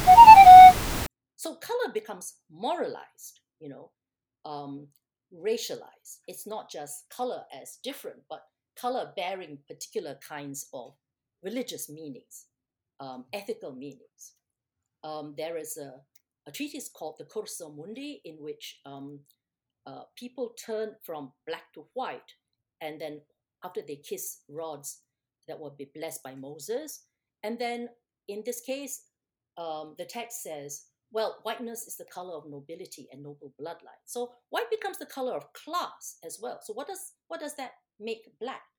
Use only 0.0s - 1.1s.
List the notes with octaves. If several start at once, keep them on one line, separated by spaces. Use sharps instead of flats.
F#5
A#5
A5
G5
F#5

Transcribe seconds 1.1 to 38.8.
So color becomes moralized, you know, um, racialized. It's not just color as different, but color bearing particular kinds of religious meanings, um, ethical meanings. Um, there is a a treatise called the Cursor Mundi, in which um, uh, people turn from black to white, and then after they kiss rods that will be blessed by Moses, and then in this case, um, the text says, well, whiteness is the color of nobility and noble bloodline. So white becomes the color of class as well. So what does what does that make black,